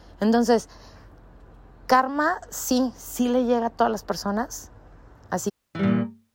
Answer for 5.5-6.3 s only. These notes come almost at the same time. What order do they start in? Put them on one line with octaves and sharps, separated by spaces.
E3 G3 A#2 A#3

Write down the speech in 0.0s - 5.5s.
Entonces, karma sí, sí le llega a todas las personas. Así